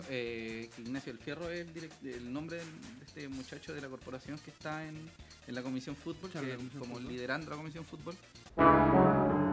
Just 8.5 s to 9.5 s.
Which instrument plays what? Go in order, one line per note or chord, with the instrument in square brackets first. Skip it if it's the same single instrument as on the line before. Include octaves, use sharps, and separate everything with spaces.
[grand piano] D2 C#3 G#3 [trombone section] E3
[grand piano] D2 C#3 G#3 [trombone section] F#3
[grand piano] F#1 D3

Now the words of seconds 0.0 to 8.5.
¿Mm? Eh, Ignacio El Fierro es el, el nombre de este muchacho de la corporación que está en, en la Comisión Fútbol, Claro, que la Comisión como Fútbol. liderando la Comisión Fútbol.